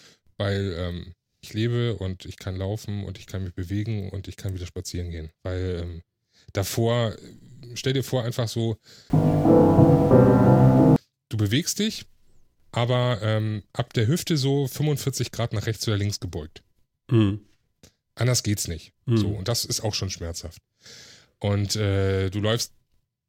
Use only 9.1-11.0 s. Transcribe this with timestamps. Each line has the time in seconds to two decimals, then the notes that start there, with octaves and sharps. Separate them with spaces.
9.13 G1
9.45 G2 E3 A3 C4
9.78 C#2
10.11 B2 G3 C4
10.44 C2
10.75 C3 D#3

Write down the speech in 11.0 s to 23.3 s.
du bewegst dich, aber ähm, ab der Hüfte so 45 Grad nach rechts oder links gebeugt. Mhm. Anders geht's nicht. Mhm. So, und das ist auch schon schmerzhaft. Und äh, du läufst